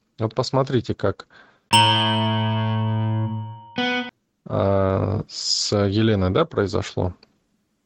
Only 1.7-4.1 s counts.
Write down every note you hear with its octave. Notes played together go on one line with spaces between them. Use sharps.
A2 A#5 F#7 G7
B3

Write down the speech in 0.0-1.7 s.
вот посмотрите, как